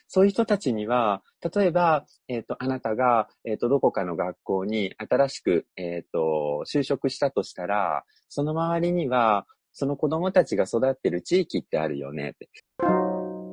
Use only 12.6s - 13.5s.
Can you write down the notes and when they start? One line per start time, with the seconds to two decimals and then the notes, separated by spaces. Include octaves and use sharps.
12.80 C5
12.83 F4
12.85 D#4
12.88 F#3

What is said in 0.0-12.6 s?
そういう人たちには、例えば、えっ、と、あなたが、えっ、と、どこかの学校に新しく、えっ、と、就職したとしたら、その周りには、その子供たちが育ってる地域ってあるよねって。